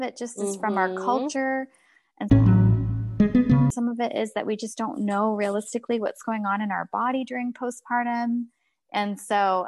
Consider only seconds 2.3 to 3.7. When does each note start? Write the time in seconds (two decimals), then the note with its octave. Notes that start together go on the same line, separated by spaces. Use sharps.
2.31 A1 A2 C#4
2.46 F#3
3.20 G#3
3.35 B3
3.49 C#3 B3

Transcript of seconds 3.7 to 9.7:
some of it is that we just don't know realistically what's going on in our body during postpartum. And so,